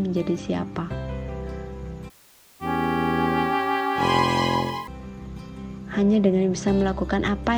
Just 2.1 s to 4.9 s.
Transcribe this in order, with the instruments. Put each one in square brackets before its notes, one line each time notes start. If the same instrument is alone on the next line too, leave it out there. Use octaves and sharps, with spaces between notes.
[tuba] E2 [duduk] C#4 [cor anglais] G4
[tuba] F1 [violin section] G#5 B5 C6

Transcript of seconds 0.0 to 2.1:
menjadi siapa.